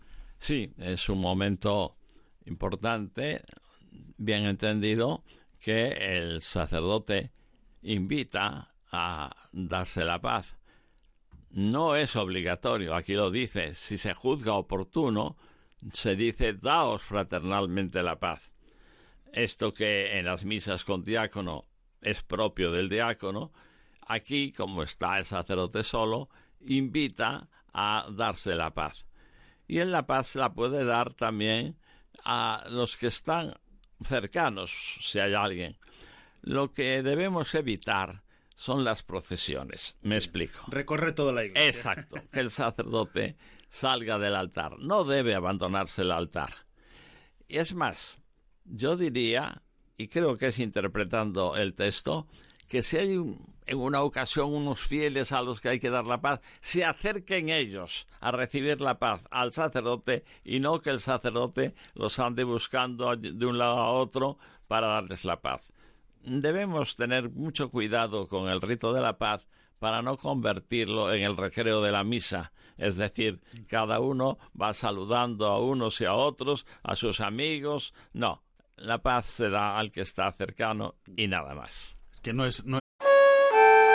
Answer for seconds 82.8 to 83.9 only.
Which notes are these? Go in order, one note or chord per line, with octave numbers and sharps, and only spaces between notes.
C#5
A4 G5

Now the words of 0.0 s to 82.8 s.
Sí, es un momento importante, bien entendido, que el sacerdote invita a darse la paz. No es obligatorio, aquí lo dice, si se juzga oportuno, se dice daos fraternalmente la paz. Esto que en las misas con diácono es propio del diácono, aquí, como está el sacerdote solo, invita a darse la paz. Y en la paz la puede dar también a los que están cercanos, si hay alguien. Lo que debemos evitar son las procesiones. Me explico. Recorre toda la iglesia. Exacto. Que el sacerdote salga del altar. No debe abandonarse el altar. Y es más, yo diría, y creo que es interpretando el texto, que si hay en una ocasión unos fieles a los que hay que dar la paz, se acerquen ellos a recibir la paz al sacerdote y no que el sacerdote los ande buscando de un lado a otro para darles la paz. Debemos tener mucho cuidado con el rito de la paz para no convertirlo en el recreo de la misa, es decir, cada uno va saludando a unos y a otros, a sus amigos, no, la paz se da al que está cercano y nada más que no es, no,